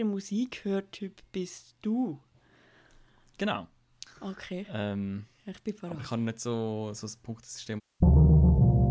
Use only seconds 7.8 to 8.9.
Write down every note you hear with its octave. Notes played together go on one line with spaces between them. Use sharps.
D2 C3 F3
D#3
D#3
F3
C2 A#2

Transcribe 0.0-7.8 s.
Musikhörtyp bist du? Genau. Okay, Ähm, ich bin aber ich parat. habe nicht so, so ein Punktesystem